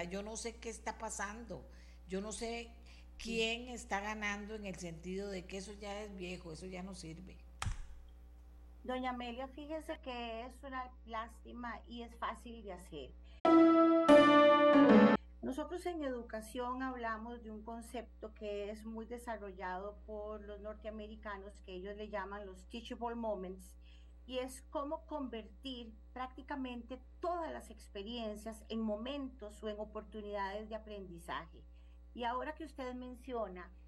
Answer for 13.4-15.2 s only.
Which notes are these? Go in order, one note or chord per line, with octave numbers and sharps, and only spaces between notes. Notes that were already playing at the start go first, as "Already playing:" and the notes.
E4
D4
C#4
B3
A3
G#3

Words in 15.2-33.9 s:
Nosotros en educación hablamos de un concepto que es muy desarrollado por los norteamericanos, que ellos le llaman los teachable moments, y es cómo convertir prácticamente todas las experiencias en momentos o en oportunidades de aprendizaje. Y ahora que usted menciona